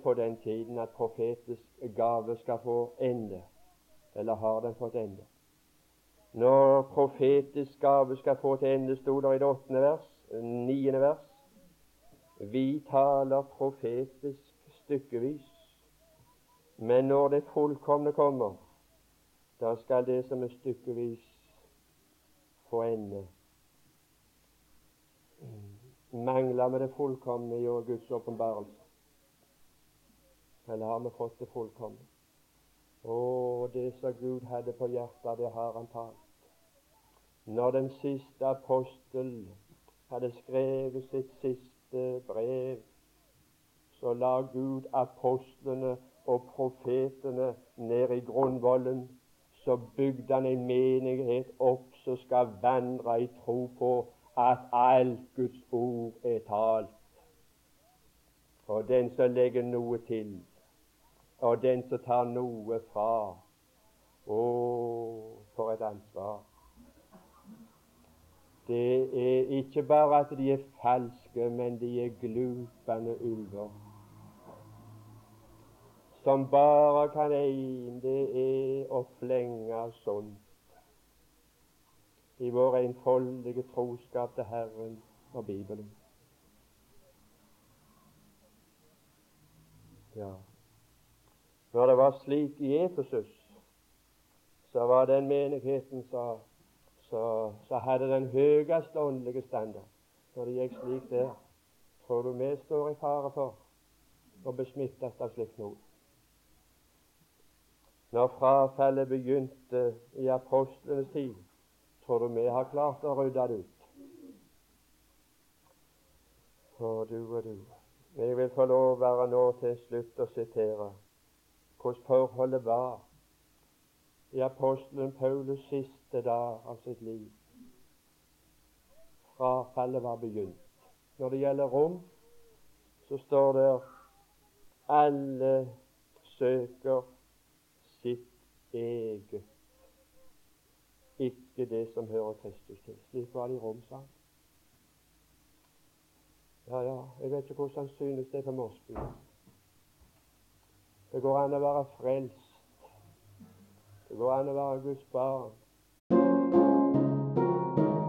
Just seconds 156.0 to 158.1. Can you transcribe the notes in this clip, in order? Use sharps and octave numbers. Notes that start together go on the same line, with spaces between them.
F#3 A#3 C#4 F4 C5
G#3 C#4 F4 C5
C#3 G#3 D#4
F3 C4 F#4 A#4
D#3 G#3 D#4 A#4 C#5